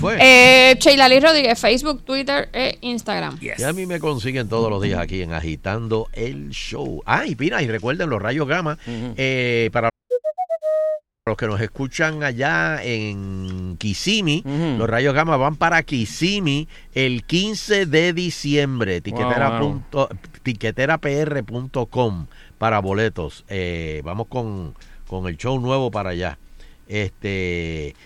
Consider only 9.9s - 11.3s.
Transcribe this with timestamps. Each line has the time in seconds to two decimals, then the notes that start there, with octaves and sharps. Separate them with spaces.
10.11 B4
10.24 D#5
10.38 F#5
10.50 E5
10.63 D#5